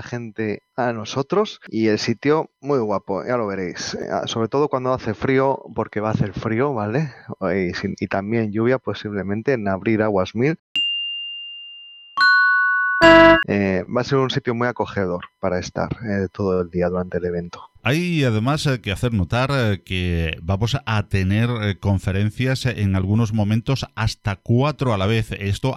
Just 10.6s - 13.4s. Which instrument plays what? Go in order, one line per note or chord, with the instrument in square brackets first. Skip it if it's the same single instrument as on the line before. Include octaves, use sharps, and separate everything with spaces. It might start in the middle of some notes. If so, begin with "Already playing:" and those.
[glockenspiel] F7
C#6 F#6
[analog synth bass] G1 [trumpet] E4 [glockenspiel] G#6 F7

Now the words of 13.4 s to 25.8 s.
Eh, va a ser un sitio muy acogedor para estar eh, todo el día durante el evento. Hay además eh, que hacer notar eh, que vamos a tener conferencias en algunos momentos hasta cuatro a la vez. Esto,